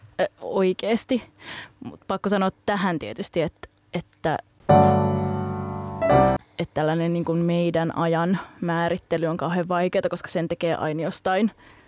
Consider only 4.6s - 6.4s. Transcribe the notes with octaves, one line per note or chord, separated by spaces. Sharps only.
G2 D3 F#3 A3 D5 F#5
E5
C2 C3 G3 D5 F#5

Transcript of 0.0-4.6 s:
oikeasti. Mut pakko sanoa tähän tietysti, että, että,